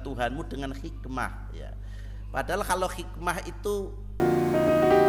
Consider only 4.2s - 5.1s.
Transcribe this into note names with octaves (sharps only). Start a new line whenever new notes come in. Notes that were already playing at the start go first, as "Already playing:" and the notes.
Already playing: F2 D3 F3 A#3 F4 F#4
D#4
D#4
F#4
G4